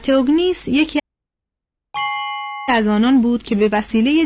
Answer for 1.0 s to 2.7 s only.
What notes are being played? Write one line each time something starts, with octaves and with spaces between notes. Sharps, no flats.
G#5 C#6 C7 F#7